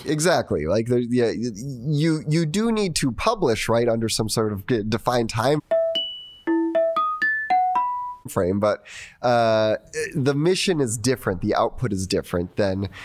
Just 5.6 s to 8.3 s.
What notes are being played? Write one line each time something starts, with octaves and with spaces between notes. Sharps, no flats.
E5
F#7
E4
E5
D#6
A6
F#5
B5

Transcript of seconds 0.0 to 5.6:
Exactly. Like yeah, you you do need to publish right under some sort of defined time